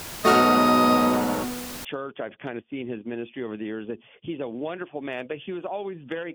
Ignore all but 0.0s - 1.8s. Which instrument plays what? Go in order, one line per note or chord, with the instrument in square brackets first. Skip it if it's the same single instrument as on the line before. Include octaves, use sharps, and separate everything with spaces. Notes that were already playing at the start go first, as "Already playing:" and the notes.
[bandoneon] G#2 B2 F#3 [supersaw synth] A3 F#4 F6 [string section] B3 [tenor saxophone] D#5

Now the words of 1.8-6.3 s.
church. I've kind of seen his ministry over the years. He's a wonderful man, but he was always very